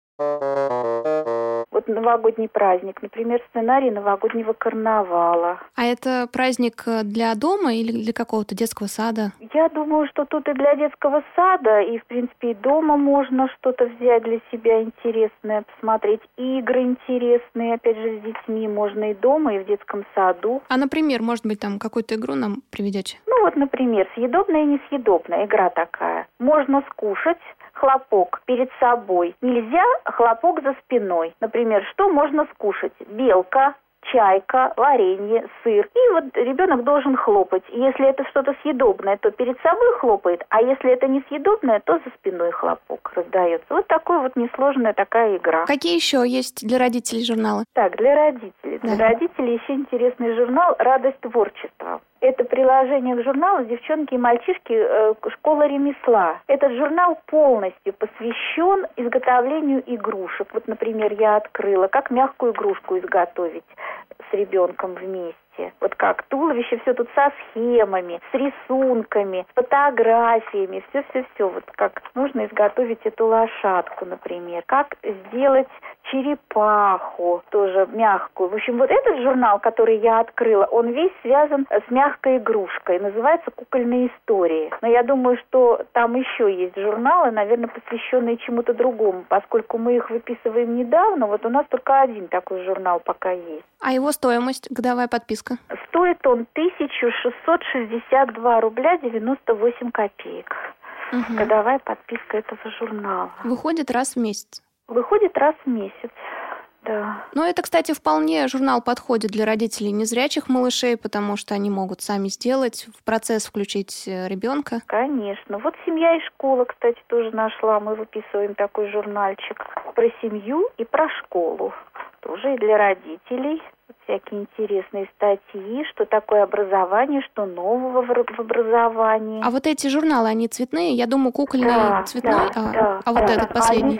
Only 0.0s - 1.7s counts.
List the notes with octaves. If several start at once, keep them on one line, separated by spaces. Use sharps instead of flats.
D3
C#3
C#3
B2
A#2
D#3
A#2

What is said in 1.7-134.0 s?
Вот новогодний праздник, например, сценарий новогоднего карнавала. А это праздник э, для дома или для какого-то детского сада? Я думаю, что тут и для детского сада, и, в принципе, и дома можно что-то взять для себя интересное, посмотреть. Игры интересные, опять же, с детьми можно и дома, и в детском саду. А, например, может быть, там какую-то игру нам приведете? Ну вот, например, съедобная и несъедобная игра такая. Можно скушать, хлопок перед собой. Нельзя хлопок за спиной. Например, что можно скушать? Белка, чайка, варенье, сыр. И вот ребенок должен хлопать. Если это что-то съедобное, то перед собой хлопает, а если это не съедобное, то за спиной хлопок раздается. Вот такой вот несложная такая игра. Какие еще есть для родителей журналы? Так, для родителей. Для да. родителей еще интересный журнал «Радость творчества». Это приложение к журналу «Девчонки и мальчишки. Э, школа ремесла». Этот журнал полностью посвящен изготовлению игрушек. Вот, например, я открыла, как мягкую игрушку изготовить с ребенком вместе. Вот как туловище, все тут со схемами, с рисунками, с фотографиями, все-все-все. Вот как нужно изготовить эту лошадку, например. Как сделать черепаху, тоже мягкую. В общем, вот этот журнал, который я открыла, он весь связан с мягкой игрушкой. Называется «Кукольные истории». Но я думаю, что там еще есть журналы, наверное, посвященные чему-то другому. Поскольку мы их выписываем недавно, вот у нас только один такой журнал пока есть. А его стоимость, годовая подписка? Стоит он 1662 рубля 98 копеек. Угу. Годовая подписка этого журнала. Выходит раз в месяц? Выходит раз в месяц. Да. Ну, это, кстати, вполне журнал подходит для родителей незрячих малышей, потому что они могут сами сделать, в процесс включить э, ребенка. Конечно. Вот «Семья и школа», кстати, тоже нашла. Мы выписываем такой журнальчик про семью и про школу. Тоже и для родителей всякие интересные статьи, что такое образование, что нового в образовании. А вот эти журналы, они цветные? Я думаю, кукольный да, цветной, да, а, да, а вот да, этот последний?